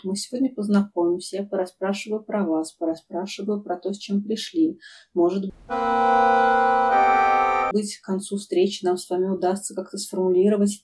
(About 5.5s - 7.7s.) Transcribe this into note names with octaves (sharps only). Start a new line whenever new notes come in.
A#3 C4 B4
B3 C4 G4 A4 D#5 G5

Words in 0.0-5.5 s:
мы сегодня познакомимся, я пораспрашиваю про вас, пораспрашиваю про то, с чем пришли. Может